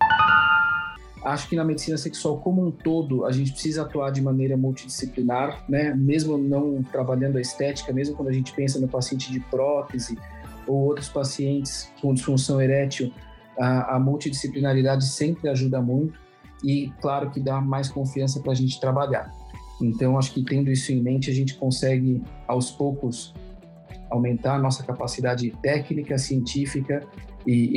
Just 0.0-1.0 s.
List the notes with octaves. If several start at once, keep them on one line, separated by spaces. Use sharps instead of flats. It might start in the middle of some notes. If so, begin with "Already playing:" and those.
A5
F#6
D#6
F6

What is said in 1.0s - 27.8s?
Acho que na medicina sexual como um todo a gente precisa atuar de maneira multidisciplinar, né? Mesmo não trabalhando a estética, mesmo quando a gente pensa no paciente de prótese ou outros pacientes com disfunção erétil, a, a multidisciplinaridade sempre ajuda muito e, claro, que dá mais confiança para a gente trabalhar. Então, acho que tendo isso em mente, a gente consegue, aos poucos, aumentar a nossa capacidade técnica, científica e,